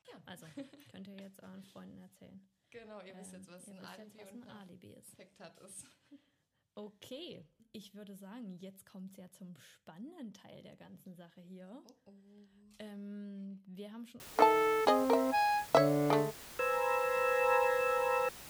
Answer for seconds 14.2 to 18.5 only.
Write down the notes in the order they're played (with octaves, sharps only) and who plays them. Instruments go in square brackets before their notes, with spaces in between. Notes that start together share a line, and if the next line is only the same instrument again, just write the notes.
[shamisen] D#3 E5 A5 [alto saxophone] A4
[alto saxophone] C4 [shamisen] G#4 D#5
[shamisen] A#4 E5
[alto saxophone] G#5
[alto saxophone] D3 [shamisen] C#5 E5
[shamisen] G#3 A3
[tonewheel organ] B4 C5 G#5 A#5 E6